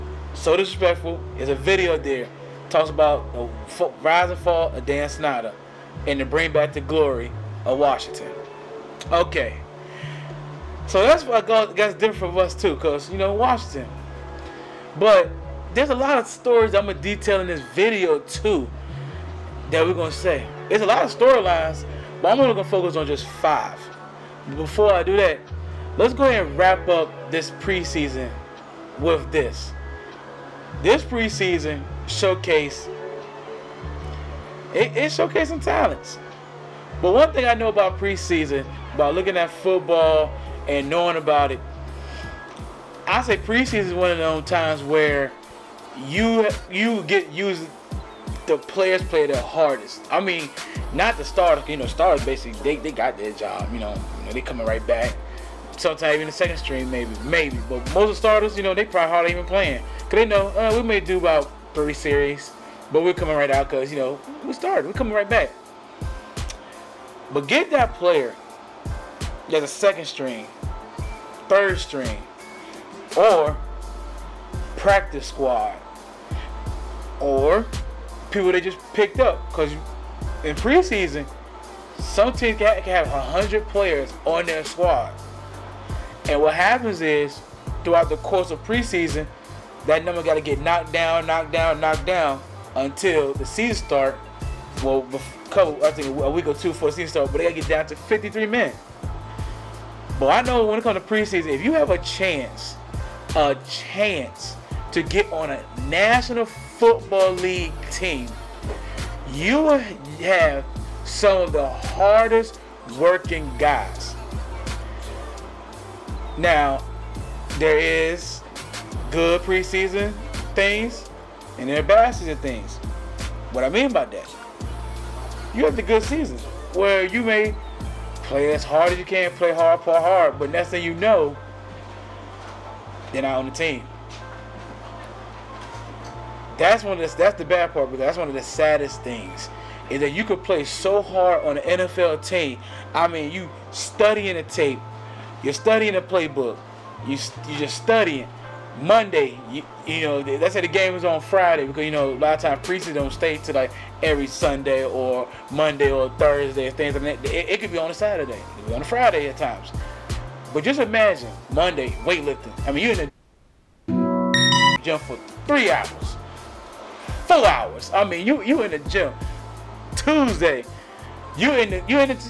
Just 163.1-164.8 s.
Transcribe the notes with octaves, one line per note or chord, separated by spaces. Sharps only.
F#3 B3 E4
C3 A#6
E3 B5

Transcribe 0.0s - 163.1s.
So disrespectful. There's a video there. Talks about the rise and fall of Dan Snyder and the bring back the glory of Washington. Okay. So that's what that's different from us too, cause you know Washington. But there's a lot of stories I'm gonna detail in this video too that we're gonna say. There's a lot of storylines, but I'm only gonna focus on just five. Before I do that, let's go ahead and wrap up this preseason with this. This preseason showcase it, some talents. But one thing I know about preseason, about looking at football and knowing about it, I say preseason is one of those times where you you get used. The players play their hardest. I mean, not the starters. You know, starters basically they, they got their job. You know, you know they coming right back. Sometimes even the second string, maybe, maybe. But most of the starters, you know, they probably hardly even playing. Cause they know uh, we may do about three series, but we're coming right out because you know we started. We're coming right back. But get that player that's a second string, third string, or practice squad, or people they just picked up because in preseason, some teams can have hundred players on their squad, and what happens is throughout the course of preseason, that number got to get knocked down, knocked down, knocked down until the season start. Well, couple, I think a week or two before season start, but they got to get down to 53 men. But I know when it comes to preseason, if you have a chance, a chance to get on a National Football League team, you have some of the hardest working guys. Now, there is good preseason things and there are bad season things. What I mean by that, you have the good seasons where you may play as hard as you can, play hard, play hard, but next thing you know, they're not on the team. That's one of the, that's the bad part, but that's one of the saddest things. Is that you could play so hard on an NFL team. I mean, you studying the tape, you're studying the playbook, you you just studying. Monday, you, you know, let's say the game is on Friday because you know a lot of times preseason don't stay to like every Sunday or Monday or Thursday things like that. It, it could be on a Saturday, it could be on a Friday at times. But just imagine Monday weightlifting. I mean, you're in